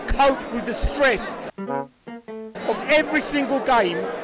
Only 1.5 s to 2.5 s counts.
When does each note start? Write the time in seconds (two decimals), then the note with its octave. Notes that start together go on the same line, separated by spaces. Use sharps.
1.58 G3
1.67 C#3 B3
2.08 A#3
2.28 A3